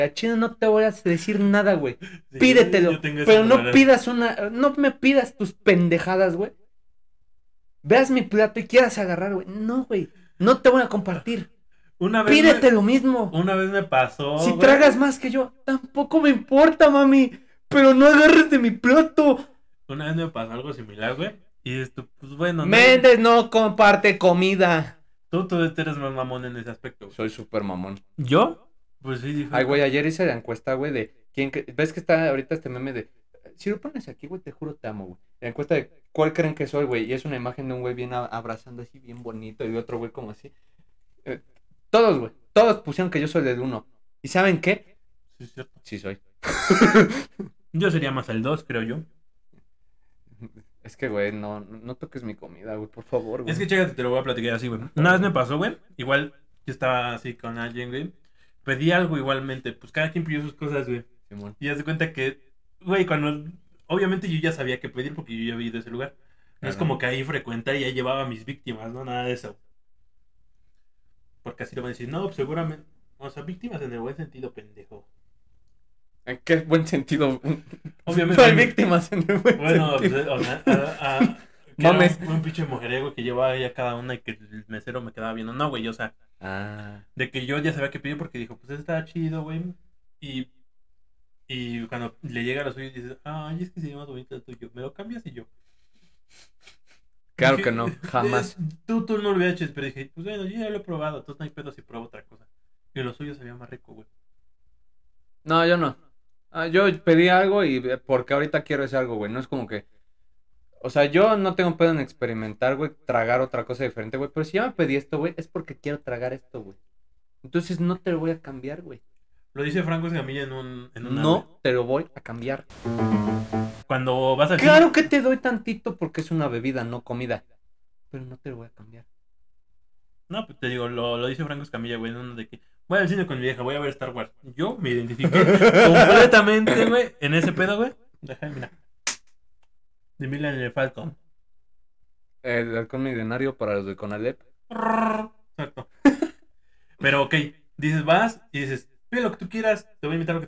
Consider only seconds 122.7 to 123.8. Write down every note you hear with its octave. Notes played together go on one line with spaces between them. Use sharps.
A#2
A2
G#2
A2
A2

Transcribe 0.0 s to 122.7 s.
A China no te voy a decir nada, güey. Sí, Pídetelo. yo pero no pidas una. No me pidas tus pendejadas, güey. Veas mi plato y quieras agarrar, güey. No, güey. No te voy a compartir. Una vez Pídete me, lo mismo. una vez me pasó. si tragas más que yo, tampoco me importa, mami. Pero no agarres de mi plato. Una vez me pasó algo similar, güey. Y esto, pues bueno, no- Méndez no comparte comida. Tú, tú eres más mamón en ese aspecto. güey. Soy súper mamón. ¿Yo? Pues sí, dije. Ay, güey, ayer hice la encuesta, güey, de quién cre- ¿Ves que está ahorita este meme de si lo pones aquí, güey, te juro te amo, güey. La encuesta de cuál creen que soy, güey, y es una imagen de un güey bien abrazando así, bien bonito, y otro güey como así. Eh, todos, güey, todos pusieron que yo soy del uno. ¿Y saben qué? Sí, es cierto. Sí soy. Yo sería más el 2, creo yo. Es que, güey, no, no toques mi comida, güey, por favor, güey. Es que chécate, te lo voy a platicar así, güey. Una vez me pasó, güey. Igual yo estaba así con alguien, güey. Pedí algo igualmente. Pues cada quien pidió sus cosas, güey. Simón. Y haz de cuenta que, güey, cuando. Obviamente yo ya sabía qué pedir porque yo ya había ido a ese lugar. No es como que ahí frecuentar y ya llevaba a mis víctimas, no nada de eso. Porque así lo van a decir, no, pues seguramente. O sea, víctimas en el buen sentido, pendejo. ¿En qué buen sentido? Obviamente. No hay víctimas en el buen Bueno, pues, sentido. o sea, a- a- que era Mames. Un, un pinche mujeriego que llevaba ya cada una y que el mesero me quedaba viendo. No, güey, o sea, Ah, de que yo ya sabía qué pedir porque dijo, pues está chido, güey. Y, y cuando le llega a lo suyo dices, ay, es que se llama bonito el tuyo. ¿Me lo cambias? Y yo. claro Dije, que no, jamás. "Eh, Tú, tú no lo hubieras hecho, pero dije, pues bueno, yo ya lo he probado, entonces no hay pedo si pruebo otra cosa. Y lo suyo sabía más rico, güey. No, yo no. Ah, yo pedí algo y eh, porque ahorita quiero ese algo, güey. No es como que. O sea, yo no tengo pedo en experimentar, güey, tragar otra cosa diferente, güey. Pero si ya me pedí esto, güey, es porque quiero tragar esto, güey. Entonces no te lo voy a cambiar, güey. Lo dice Franco Escamilla en un. En una- No te lo voy a cambiar.